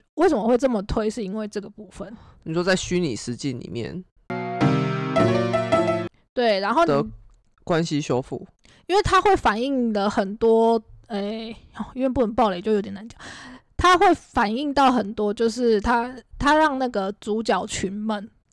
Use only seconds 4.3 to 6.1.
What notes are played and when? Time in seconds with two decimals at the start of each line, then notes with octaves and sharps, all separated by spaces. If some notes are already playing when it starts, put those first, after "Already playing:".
Already playing: B2 F#3 F5
4.61 C3 D#3 G3
5.16 A#2 F#3 E5
5.28 C#5
5.35 D5
5.53 E5
5.72 A2 F3 E5
5.87 E5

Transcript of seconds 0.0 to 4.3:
为什么会这么推，是因为这个部分，你说在虚拟实境里面